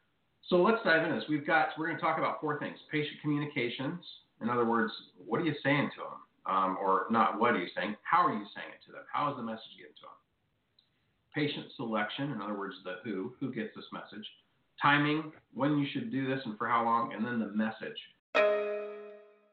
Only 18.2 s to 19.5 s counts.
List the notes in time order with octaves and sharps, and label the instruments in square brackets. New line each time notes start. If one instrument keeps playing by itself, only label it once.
[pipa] G#3 D#5 E5